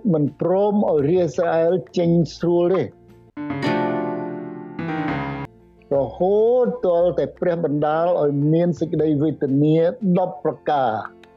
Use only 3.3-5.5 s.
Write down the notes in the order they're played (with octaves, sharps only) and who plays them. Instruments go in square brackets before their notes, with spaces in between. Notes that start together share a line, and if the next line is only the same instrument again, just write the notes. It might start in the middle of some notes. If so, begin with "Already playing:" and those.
[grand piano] D3
C#3
[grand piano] C3 [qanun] F3 A3 D4 F#4
[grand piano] E3
D#3
D3
C#2 C#3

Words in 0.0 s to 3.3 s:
មិនព្រមឲ្យរាជអ៊ីស្រាអែលចេញស្រួលទេ